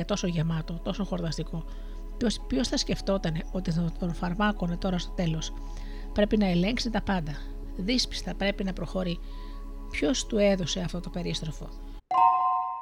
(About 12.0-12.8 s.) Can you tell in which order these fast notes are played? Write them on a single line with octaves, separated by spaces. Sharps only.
F#5 C6 A#5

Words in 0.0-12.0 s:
τόσο γεμάτο, τόσο χορταστικό. Ποιος θα σκεφτόταν ότι τον φαρμάκωνε τώρα στο τέλος; Πρέπει να ελέγξει τα πάντα. Δύσπιστα πρέπει να προχωρεί. Ποιος του έδωσε αυτό το περίστροφο;